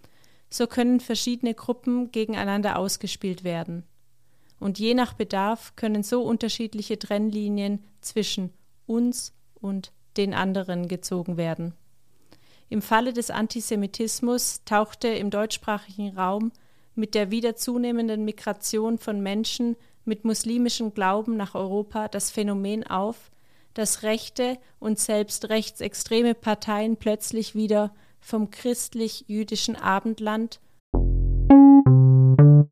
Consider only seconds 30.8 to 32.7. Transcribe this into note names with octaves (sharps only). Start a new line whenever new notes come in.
F1
C#4
C3
D3